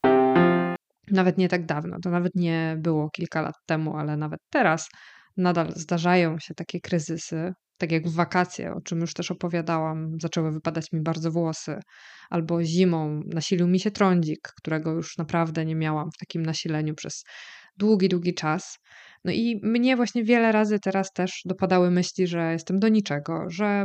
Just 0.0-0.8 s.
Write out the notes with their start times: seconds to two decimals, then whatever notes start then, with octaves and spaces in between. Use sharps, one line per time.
0.04 C3 G4
0.35 F3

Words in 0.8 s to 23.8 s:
nawet nie tak dawno, to nawet nie było kilka lat temu, ale nawet teraz nadal zdarzają się takie kryzysy, tak jak w wakacje, o czym już też opowiadałam, zaczęły wypadać mi bardzo włosy, albo zimą nasilił mi się trądzik, którego już naprawdę nie miałam w takim nasileniu przez długi, długi czas. No i mnie właśnie wiele razy teraz też dopadały myśli, że jestem do niczego, że